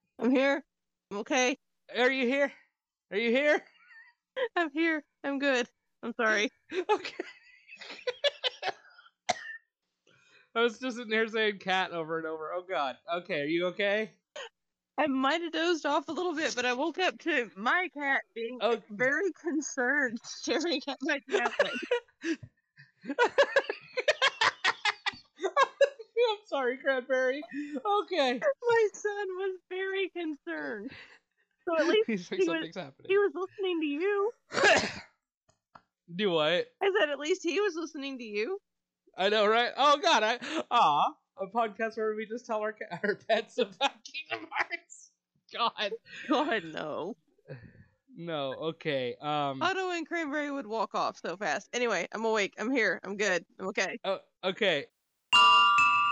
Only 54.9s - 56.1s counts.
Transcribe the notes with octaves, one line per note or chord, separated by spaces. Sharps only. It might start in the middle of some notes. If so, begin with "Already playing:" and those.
B5 D6 F6 F7
E7